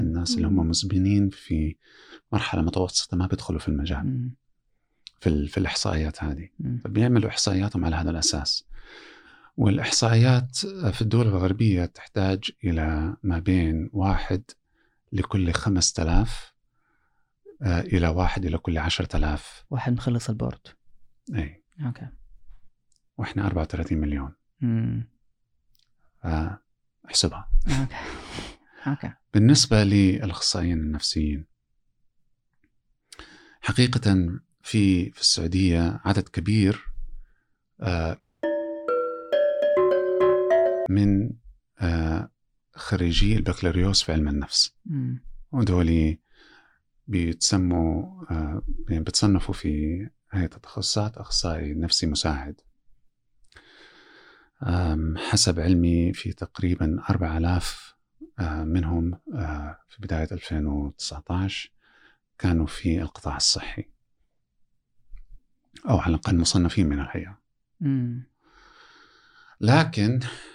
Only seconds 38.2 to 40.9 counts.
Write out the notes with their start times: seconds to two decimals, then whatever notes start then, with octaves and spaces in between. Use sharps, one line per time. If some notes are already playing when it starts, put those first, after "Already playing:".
38.43 E4 D5
38.88 B4
39.33 C#5 D5
39.62 D5
39.77 F#4
39.91 C#5
40.20 F#4 D5
40.50 E5
40.66 C#5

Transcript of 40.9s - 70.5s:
من آه، خريجي البكالوريوس في علم النفس. ودولي بيتسموا آه، يعني بتصنفوا في هيئة التخصصات أخصائي نفسي مساعد. حسب علمي في تقريبا 4000 آه، منهم آه، في بداية 2019 كانوا في القطاع الصحي. أو على الأقل مصنفين من الهيئة لكن